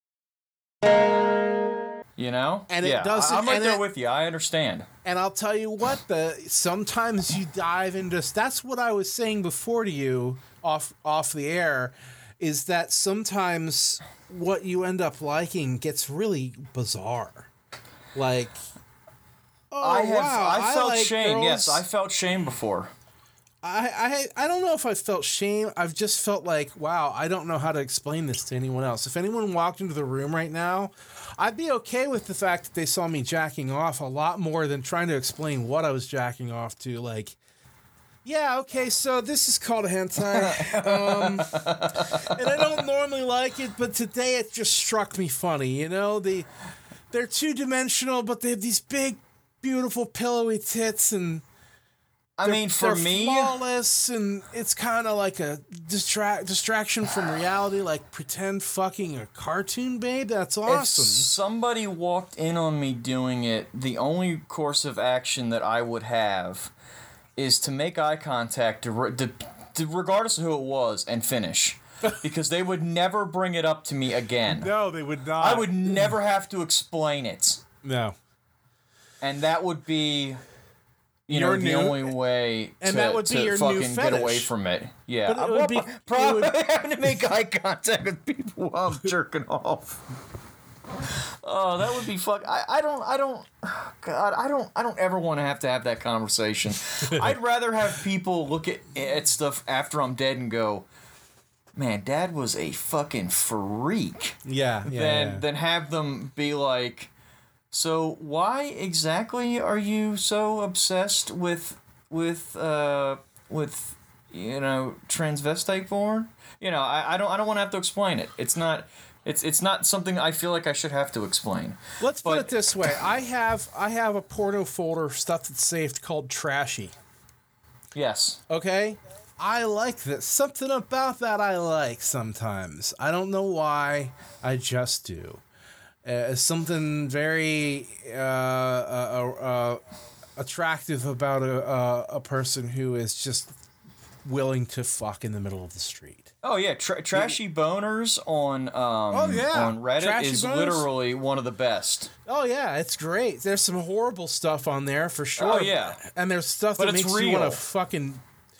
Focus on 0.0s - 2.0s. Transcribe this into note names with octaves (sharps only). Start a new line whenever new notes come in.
G#3 A#3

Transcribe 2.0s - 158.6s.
You know? And it doesn't- I, am right there it- with you. I understand. And I'll tell you what, the sometimes you dive into that's what I was saying before to you off off the air, is that sometimes what you end up liking gets really bizarre. Like oh, I have. wow, I felt like shame. Yes, I felt shame before. I, I I don't know if I felt shame. I've just felt like, wow, I don't know how to explain this to anyone else. If anyone walked into the room right now, I'd be okay with the fact that they saw me jacking off a lot more than trying to explain what I was jacking off to. Like, yeah, okay, so this is called a hentai. um, and I don't normally like it, but today it just struck me funny. You know, the they're two dimensional, but they have these big, beautiful, pillowy tits and I mean, for me, flawless, and it's kind of like a distract distraction from reality, like pretend fucking a cartoon babe. That's if awesome. somebody walked in on me doing it, the only course of action that I would have is to make eye contact, to, re- to, to, regardless of who it was, and finish. because they would never bring it up to me again. No, they would not. I would never have to explain it. no. and that would be you Your know the only way and to, that would be to your new fucking get away from it yeah But it I'm would be- probably would- having to make eye contact with people while i'm jerking off oh that would be fuck I, I don't i don't god i don't i don't ever want to have to have that conversation i'd rather have people look at, at stuff after i'm dead and go man dad was a fucking freak Yeah, yeah. than yeah. than have them be like, so why exactly are you so obsessed with with uh with you know transvestite porn? You know, I, I don't I don't want to have to explain it. It's not it's it's not something I feel like I should have to explain. Let's put it this way: I have I have a porno folder stuff that's saved called Trashy. Yes. Okay. I like this. Something about that I like sometimes. I don't know why. I just do. Uh, it's something very uh, uh, uh, uh, attractive about a, uh, a person who is just willing to fuck in the middle of the street. Oh yeah, tra- trashy boners on um Oh, yeah. on Reddit Trashy is boners. literally one of the best. Oh yeah, it's great. There's some horrible stuff on there for sure. Oh, yeah. and there's stuff But that makes you want to fucking